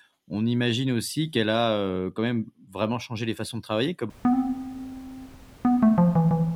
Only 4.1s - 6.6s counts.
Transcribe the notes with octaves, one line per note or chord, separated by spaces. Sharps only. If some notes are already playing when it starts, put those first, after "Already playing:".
B3
C4
B3
A3
F3
E3
E3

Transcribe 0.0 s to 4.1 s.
on imagine aussi qu'elle a euh, quand même vraiment changé les façons de travailler, comme